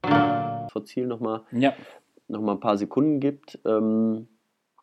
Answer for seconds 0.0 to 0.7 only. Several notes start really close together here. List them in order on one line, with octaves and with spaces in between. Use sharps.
F#3 D3 A#3 A#2